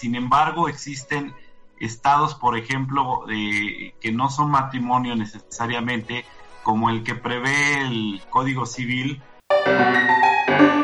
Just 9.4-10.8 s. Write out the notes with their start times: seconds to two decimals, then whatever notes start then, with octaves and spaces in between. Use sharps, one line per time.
9.50 D5
9.66 C2
9.79 B2
9.94 A#6
10.09 A5
10.23 G#5
10.48 G1
10.59 D4